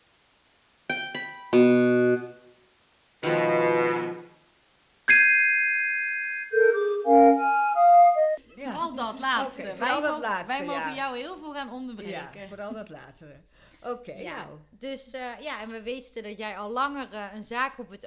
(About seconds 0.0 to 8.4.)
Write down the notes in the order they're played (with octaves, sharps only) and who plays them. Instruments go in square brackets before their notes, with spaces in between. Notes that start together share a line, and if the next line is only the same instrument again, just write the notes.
[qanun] G5
B5
B2
[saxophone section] B2 [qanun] D#3 F3 G#3
[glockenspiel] G6 G#6 C7 D#7
[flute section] A4 A#4 G6
G#4 D6
C#4 A#4 F5 G#5
G#5 F6
F5 D#6
D#5